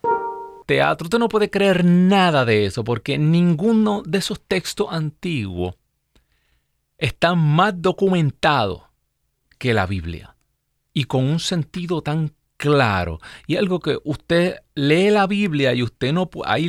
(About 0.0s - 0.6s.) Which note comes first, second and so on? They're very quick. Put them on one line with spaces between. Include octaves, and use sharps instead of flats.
A#4 A4 G4